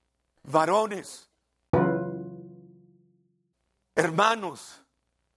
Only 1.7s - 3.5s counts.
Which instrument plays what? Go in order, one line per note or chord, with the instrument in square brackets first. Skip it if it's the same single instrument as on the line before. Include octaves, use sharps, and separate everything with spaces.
[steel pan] C#3 E3 F#3 E4 F4 B4